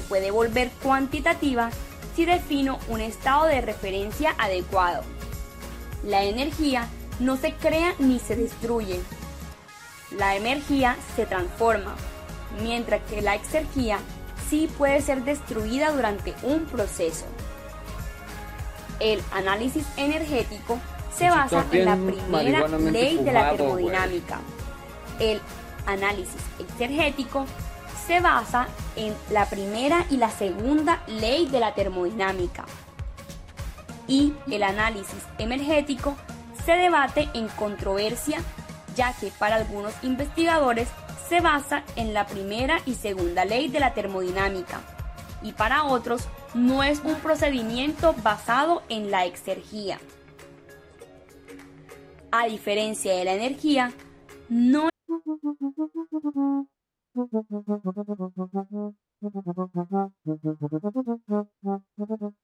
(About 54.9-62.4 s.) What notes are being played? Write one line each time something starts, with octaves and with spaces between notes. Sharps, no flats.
E4
D#4
D4
C#4
D#4
E4
D#4
D4
C#4
B3
A3
G#3
G#3
F#3
G#3
G#3
F#3
F#3
G3
G#3
G#3
G3
F3
F#3
F3
G3
D#3
D#3
D3
D#3
G#3
C4
A#3
G#3
G3
G#3
A3
G#3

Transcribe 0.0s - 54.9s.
puede volver cuantitativa si defino un estado de referencia adecuado. La energía no se crea ni se destruye. La energía se transforma, mientras que la exergía sí puede ser destruida durante un proceso. El análisis energético se basa en la primera ley de la termodinámica. El análisis exergético se basa en la primera y la segunda ley de la termodinámica. Y el análisis energético se debate en controversia, ya que para algunos investigadores se basa en la primera y segunda ley de la termodinámica, y para otros no es un procedimiento basado en la exergía. A diferencia de la energía, no